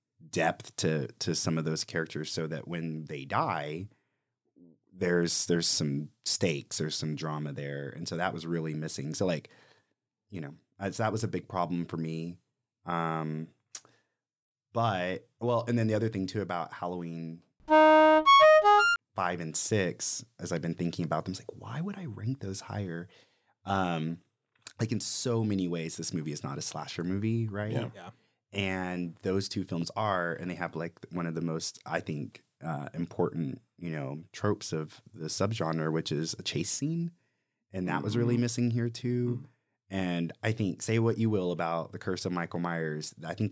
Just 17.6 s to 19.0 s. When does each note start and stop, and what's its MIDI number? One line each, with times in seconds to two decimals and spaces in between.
17.70 18.18 63
18.27 18.41 85
18.41 18.57 75
18.64 18.78 68
18.79 18.93 89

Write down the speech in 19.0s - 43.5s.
five and six, as I've been thinking about them, is like, why would I rank those higher? Um, like in so many ways, this movie is not a slasher movie, right? Yeah. Yeah. And those two films are, and they have like one of the most, I think, uh, important, you know, tropes of the subgenre, which is a chase scene, and that was really missing here too. And I think, say what you will about the Curse of Michael Myers, I think